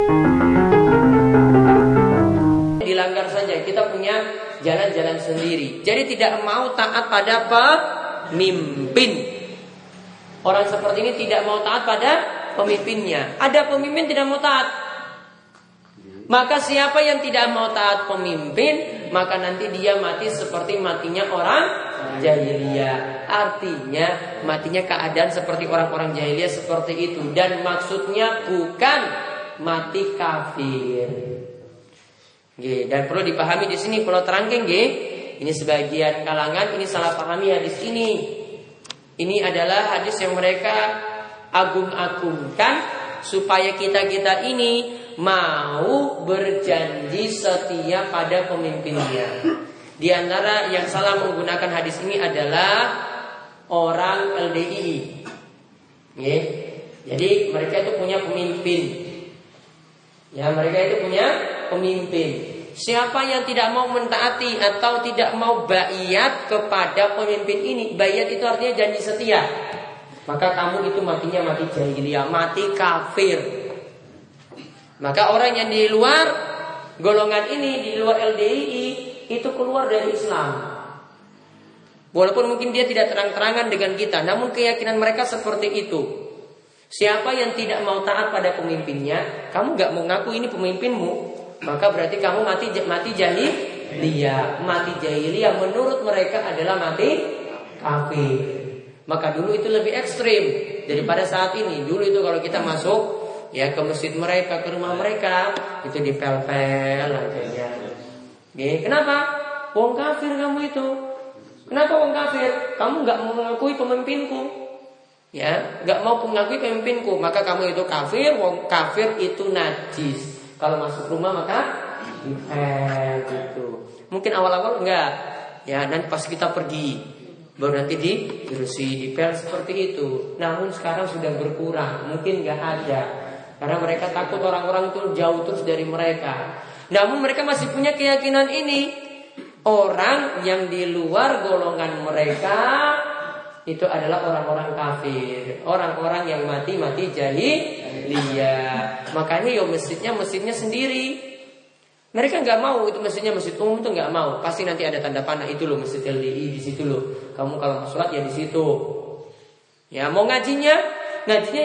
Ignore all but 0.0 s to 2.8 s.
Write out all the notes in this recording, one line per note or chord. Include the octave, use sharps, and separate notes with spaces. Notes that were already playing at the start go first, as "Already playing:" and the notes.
Already playing: G#4
D#3
F2
F2
F#3
D#3 G#4
C2
A#4
C3
A4
C3
C2 G#4
C3 G4
C2 G4
C3 G#4
G3 A4
G#2
E4
D#3
D#4
D#3
D#3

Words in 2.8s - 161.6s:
dilanggar saja. Kita punya jalan-jalan sendiri. Jadi tidak mau taat pada pemimpin. Orang seperti ini tidak mau taat pada pemimpinnya. Ada pemimpin tidak mau taat. Maka siapa yang tidak mau taat pemimpin, maka nanti dia mati seperti matinya orang jahiliyah. Artinya matinya keadaan seperti orang-orang jahiliyah seperti itu dan maksudnya bukan mati kafir. G, dan perlu dipahami di sini kalau terangkan G, ini sebagian kalangan ini salah pahami hadis ini. Ini adalah hadis yang mereka agung-agungkan supaya kita-kita ini mau berjanji setia pada pemimpinnya. Di antara yang salah menggunakan hadis ini adalah orang LDI. Ya. Jadi mereka itu punya pemimpin. Ya, mereka itu punya pemimpin. Siapa yang tidak mau mentaati atau tidak mau bayat kepada pemimpin ini, bayat itu artinya janji setia. Maka kamu itu matinya mati jahiliyah, mati kafir. Maka orang yang di luar golongan ini, di luar LDII, itu keluar dari Islam. Walaupun mungkin dia tidak terang-terangan dengan kita, namun keyakinan mereka seperti itu. Siapa yang tidak mau taat pada pemimpinnya, kamu gak mau ngaku ini pemimpinmu, maka berarti kamu mati mati jahiliyah. Mati jahiliyah menurut mereka adalah mati kafir. Maka dulu itu lebih ekstrim daripada saat ini. Dulu itu kalau kita masuk ya ke masjid mereka, ke rumah mereka, itu dipel-pel ya. kenapa? Wong kafir kamu itu. Kenapa wong kafir? Kamu nggak mau mengakui pemimpinku. Ya, nggak mau mengakui pemimpinku, maka kamu itu kafir, wong kafir itu najis. Kalau masuk rumah maka dipel gitu. Mungkin awal-awal enggak. Ya, nanti pas kita pergi baru nanti di dibersih, dipel seperti itu. Namun sekarang sudah berkurang, mungkin enggak ada. Karena mereka takut orang-orang itu jauh terus dari mereka. Namun mereka masih punya keyakinan ini. Orang yang di luar golongan mereka itu adalah orang-orang kafir, orang-orang yang mati-mati jahiliyah. Makanya yo masjidnya masjidnya sendiri. Mereka nggak mau itu masjidnya masjid umum itu nggak mau. Pasti nanti ada tanda panah itu loh masjid LDI di situ loh. Kamu kalau mau sholat ya di situ. Ya mau ngajinya, ngajinya